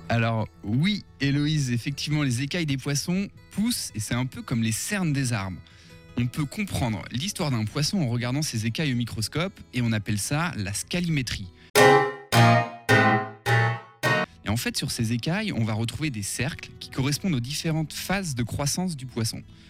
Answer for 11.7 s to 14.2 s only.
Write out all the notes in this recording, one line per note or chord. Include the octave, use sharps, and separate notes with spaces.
C#3 E3 A3 C4
A#2 F3 A#3 D#4
A2 E3 G#3 C4
A#2 F#3 A3
D3 F#3 A#3 D#4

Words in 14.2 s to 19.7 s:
Et en fait, sur ces écailles, on va retrouver des cercles qui correspondent aux différentes phases de croissance du poisson.